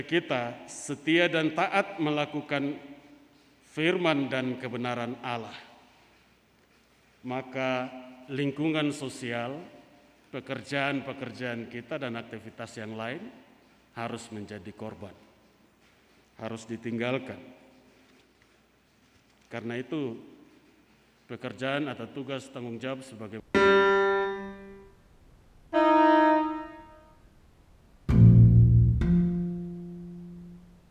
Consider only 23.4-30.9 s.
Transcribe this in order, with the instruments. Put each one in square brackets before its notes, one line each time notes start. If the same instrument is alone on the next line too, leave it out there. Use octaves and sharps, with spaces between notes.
[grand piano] G3
[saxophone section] D#4 E4
[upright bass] D1 A#1
F3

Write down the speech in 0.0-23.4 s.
kita setia dan taat melakukan firman dan kebenaran Allah, maka lingkungan sosial, pekerjaan-pekerjaan kita dan aktivitas yang lain harus menjadi korban, harus ditinggalkan. Karena itu pekerjaan atau tugas tanggung jawab sebagai